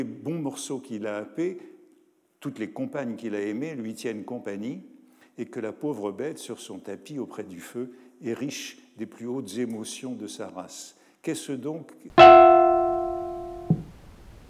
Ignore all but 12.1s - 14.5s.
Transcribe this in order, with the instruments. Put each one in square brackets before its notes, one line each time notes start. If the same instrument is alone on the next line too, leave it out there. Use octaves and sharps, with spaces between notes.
[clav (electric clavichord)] F4 E5 F#5